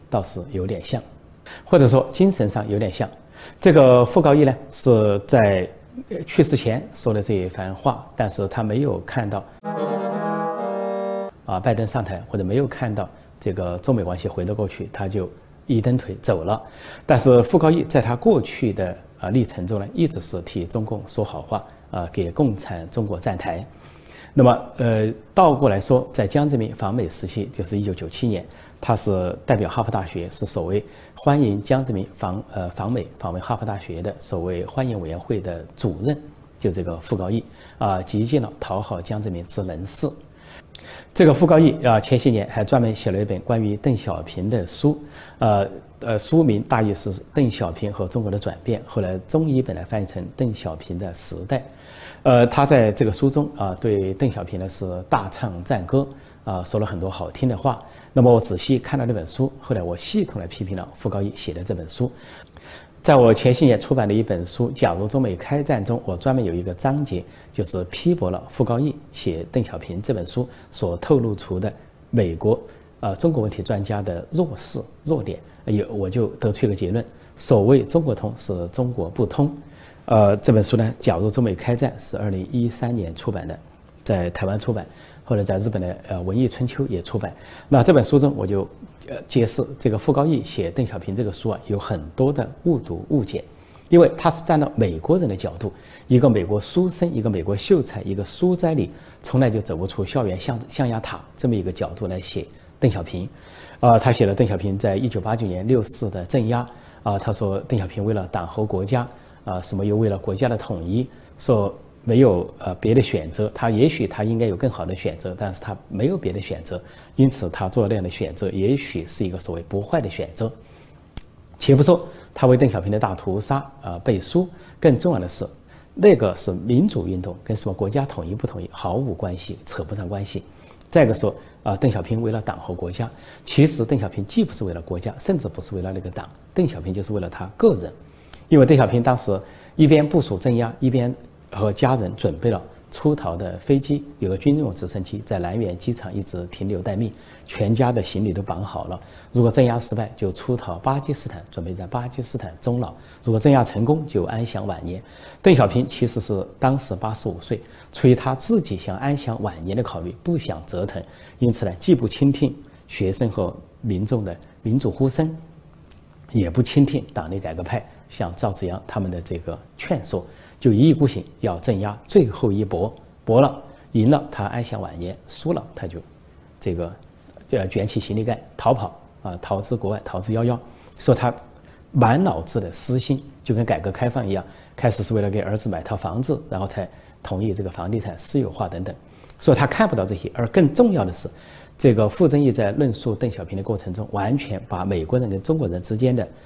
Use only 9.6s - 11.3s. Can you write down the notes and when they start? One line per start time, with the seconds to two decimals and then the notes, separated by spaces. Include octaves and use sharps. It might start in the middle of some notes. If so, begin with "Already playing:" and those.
9.64 E3 G#3
9.75 D#3 G3
9.86 G3 A#3
9.98 G3 A#3
10.10 E3 G#3
10.56 G3 A#3